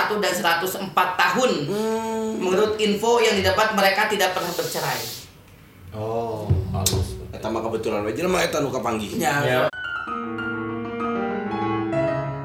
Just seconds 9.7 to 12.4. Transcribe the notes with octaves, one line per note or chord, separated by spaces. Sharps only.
F#6
F6
E6
A#3 D#6
A2
A#3 F6
A2
A#3
A#3
A#3 D#6
G3
G#3
A2
G#5
A2
A2
C#3 E5
C#3 D#5
C#3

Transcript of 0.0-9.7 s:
dan 104 tahun. Hmm. Menurut info yang didapat mereka tidak pernah bercerai. Oh, halus. Eta mah kebetulan wae jelema eta nu kapanggih. Ya, Ya.